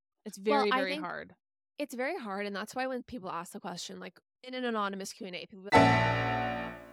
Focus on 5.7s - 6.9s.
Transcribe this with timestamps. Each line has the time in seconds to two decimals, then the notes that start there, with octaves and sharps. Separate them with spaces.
5.72 A#1 C#4 E5 F#5 A5 B6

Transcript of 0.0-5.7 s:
It's very, I very hard. It's very hard. And that's why when people ask the question, like in an anonymous Q&A, people be